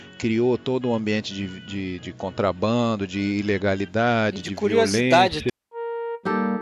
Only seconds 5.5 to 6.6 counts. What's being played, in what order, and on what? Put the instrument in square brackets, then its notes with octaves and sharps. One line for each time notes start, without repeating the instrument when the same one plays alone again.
[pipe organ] A#4
[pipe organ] G3 A#3 [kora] D#4 G4 A4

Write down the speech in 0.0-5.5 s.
criou todo um ambiente de, de, de contrabando, de ilegalidade, e de, de curiosidade violência.